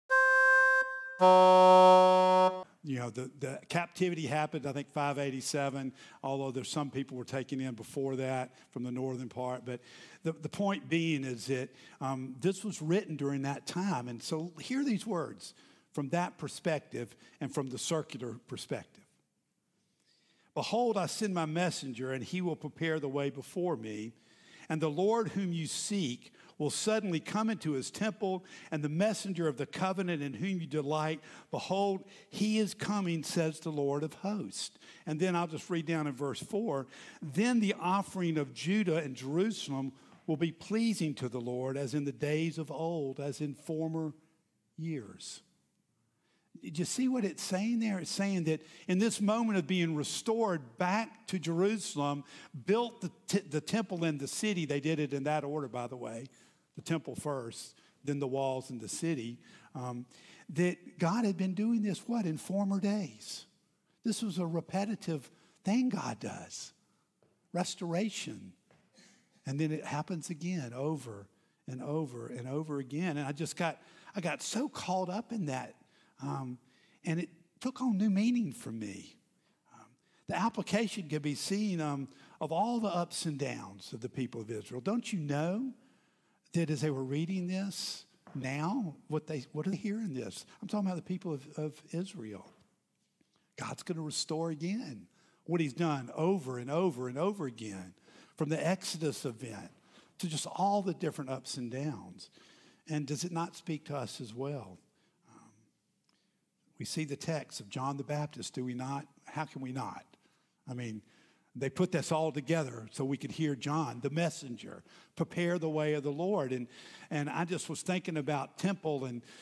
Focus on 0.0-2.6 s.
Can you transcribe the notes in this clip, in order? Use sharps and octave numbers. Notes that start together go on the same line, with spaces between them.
C5
F#3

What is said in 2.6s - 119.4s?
you know the, the captivity happened, I think, 587, although there's some people were taken in before that from the northern part. But the, the point being is that um, this was written during that time. And so hear these words from that perspective and from the circular perspective. Behold, I send my messenger, and he will prepare the way before me. And the Lord whom you seek will suddenly come into his temple, and the messenger of the covenant in whom you delight, behold, he is coming, says the Lord of hosts. And then I'll just read down in verse 4 Then the offering of Judah and Jerusalem will be pleasing to the Lord, as in the days of old, as in former years. Did you see what it's saying there? It's saying that in this moment of being restored back to Jerusalem, built the, t- the temple in the city, they did it in that order, by the way, the temple first, then the walls and the city, um, that God had been doing this, what, in former days? This was a repetitive thing God does restoration. And then it happens again over and over and over again. And I just got, I got so caught up in that um, and it took on new meaning for me. Um, the application can be seen um, of all the ups and downs of the people of Israel. Don't you know that as they were reading this, now what they what are they hearing this? I'm talking about the people of, of Israel. God's going to restore again what he's done over and over and over again, from the Exodus event to just all the different ups and downs. And does it not speak to us as well? Um, we see the text of John the Baptist, do we not? How can we not? I mean, they put this all together so we could hear John, the messenger, prepare the way of the Lord. And, and I just was thinking about temple, and,